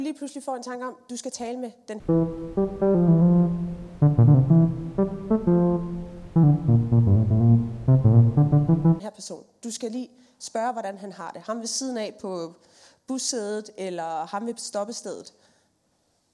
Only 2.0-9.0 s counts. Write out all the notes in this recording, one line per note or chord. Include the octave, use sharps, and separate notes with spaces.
E3
G3
G3
F3
E3
F3
D3
A#2
D3
C3
E3
G3
A3
F3
E3
D3
A#2
A#2
G2
A2
A2
A#2
C3
A2
A#2
D3
D3
E3
E3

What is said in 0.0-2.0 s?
lige pludselig får en tanke om, du skal tale med den